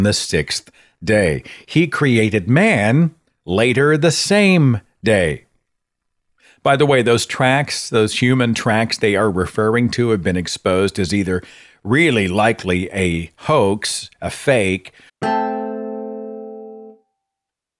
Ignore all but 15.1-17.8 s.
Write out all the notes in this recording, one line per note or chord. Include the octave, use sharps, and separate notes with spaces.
A3 C4 G5 A5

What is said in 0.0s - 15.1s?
the sixth day. He created man later the same day. By the way, those tracks, those human tracks they are referring to, have been exposed as either really likely a hoax, a fake,